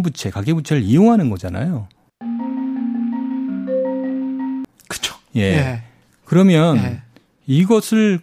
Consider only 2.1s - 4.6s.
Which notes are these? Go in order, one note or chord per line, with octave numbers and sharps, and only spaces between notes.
A#3
C4
C4
A#3
A#3
C4
C4
G3
C5
C4
C4
C4
C4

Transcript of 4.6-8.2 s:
그렇죠. 예. 예. 그러면 예. 이것을